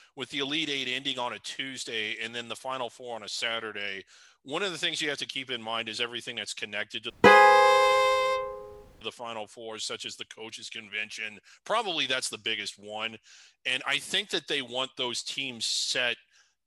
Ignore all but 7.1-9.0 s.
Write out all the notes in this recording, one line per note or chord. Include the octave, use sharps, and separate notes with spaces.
G#4 B4 C5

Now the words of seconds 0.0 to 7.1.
with the Elite Eight ending on a Tuesday and then the Final Four on a Saturday. One of the things you have to keep in mind is everything that's connected to